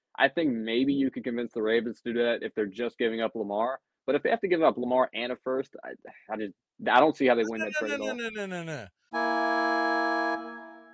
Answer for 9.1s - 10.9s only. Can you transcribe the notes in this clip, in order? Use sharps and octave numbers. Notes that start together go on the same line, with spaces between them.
A#3 E4 G#5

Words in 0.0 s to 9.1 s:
I think maybe you could convince the Ravens to do that if they're just giving up Lamar. But if they have to give up Lamar and a first, I, I just I don't see how they win no, that no, trade no, at all. no, no, no, no.